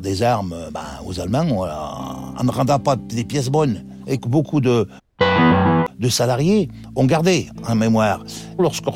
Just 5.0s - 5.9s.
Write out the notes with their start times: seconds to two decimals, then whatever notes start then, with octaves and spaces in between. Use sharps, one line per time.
5.21 F#2 B4
5.36 E3 B3
5.51 F#2
5.65 E3 B3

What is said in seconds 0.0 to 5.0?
des armes ben, aux Allemands euh, en ne rendant pas des pièces bonnes. et que beaucoup de,